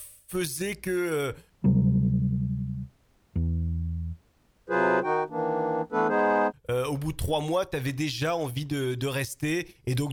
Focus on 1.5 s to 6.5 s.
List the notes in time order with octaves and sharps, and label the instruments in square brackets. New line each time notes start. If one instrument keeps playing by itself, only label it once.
[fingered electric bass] D2 C3 F#3 G3
E2
[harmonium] C3 F#3 F4 G#4 B4 C5
D#3 D#4 F#4 G5
D#3 E3 A#3 D4
E3 A3 B3 D4 A4 B4
G#3 B3 D#4 G#4 C5